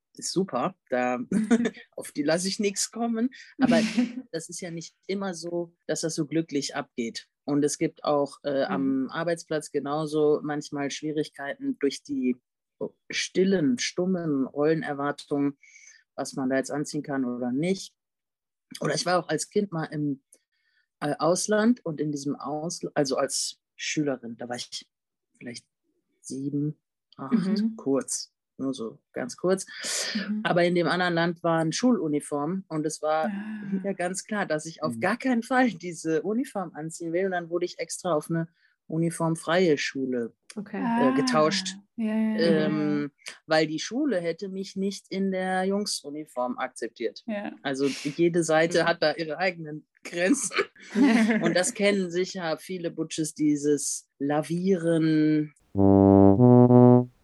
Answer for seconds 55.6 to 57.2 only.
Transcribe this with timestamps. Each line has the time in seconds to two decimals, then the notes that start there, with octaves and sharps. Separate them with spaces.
55.77 G2
56.38 B2
56.69 B2